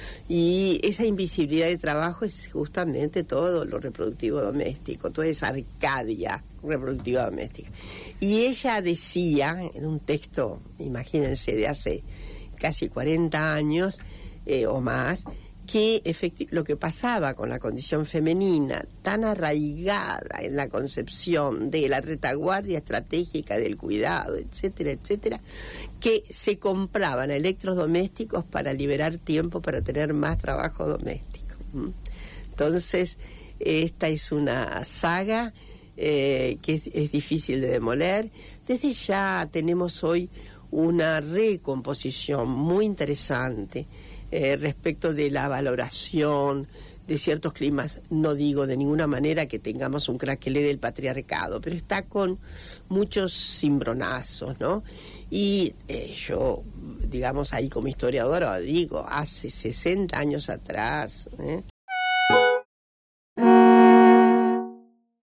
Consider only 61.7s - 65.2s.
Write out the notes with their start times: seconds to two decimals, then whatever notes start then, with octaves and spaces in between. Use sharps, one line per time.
61.91 F#5
62.30 G#4 B4
63.40 A#3 F#4